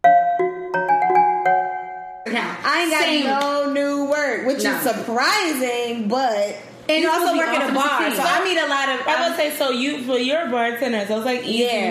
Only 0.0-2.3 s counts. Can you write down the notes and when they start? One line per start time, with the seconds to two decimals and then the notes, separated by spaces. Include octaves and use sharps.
0.04 C#5 F5
0.39 F#4
0.74 C#5 A#5
0.89 G#5
1.02 F#5
1.10 F#4
1.15 G#5
1.45 C#5 F#5